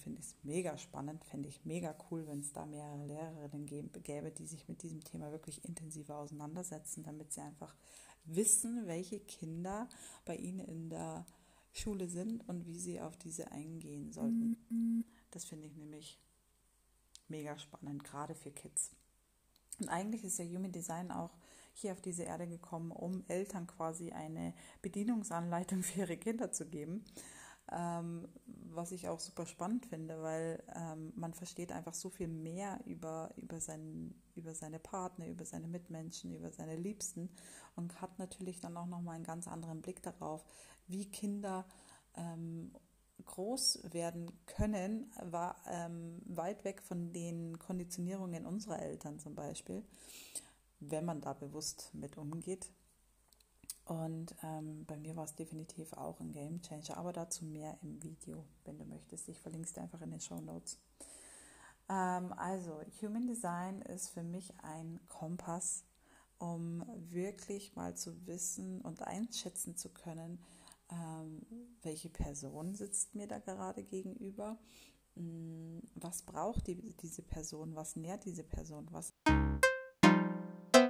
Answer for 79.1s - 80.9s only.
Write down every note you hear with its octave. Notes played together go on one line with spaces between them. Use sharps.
C#2 D#4
C5
F3 G3 D#4 F4
B3 C5 E5 G5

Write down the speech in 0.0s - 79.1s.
finde ich es mega spannend, fände ich mega cool, wenn es da mehrere Lehrerinnen gäbe, die sich mit diesem Thema wirklich intensiver auseinandersetzen, damit sie einfach wissen, welche Kinder bei ihnen in der Schule sind und wie sie auf diese eingehen sollten. Das finde ich nämlich mega spannend, gerade für Kids. Und eigentlich ist ja Human Design auch hier auf diese Erde gekommen, um Eltern quasi eine Bedienungsanleitung für ihre Kinder zu geben. Ähm, was ich auch super spannend finde, weil ähm, man versteht einfach so viel mehr über, über, seinen, über seine Partner, über seine Mitmenschen, über seine Liebsten und hat natürlich dann auch nochmal einen ganz anderen Blick darauf, wie Kinder ähm, groß werden können, war ähm, weit weg von den Konditionierungen unserer Eltern zum Beispiel, wenn man da bewusst mit umgeht. Und ähm, bei mir war es definitiv auch ein Game Changer, aber dazu mehr im Video, wenn du möchtest. Ich verlinke es dir einfach in den Show Notes. Ähm, also, Human Design ist für mich ein Kompass, um wirklich mal zu wissen und einschätzen zu können, ähm, welche Person sitzt mir da gerade gegenüber, was braucht die, diese Person, was nährt diese Person, was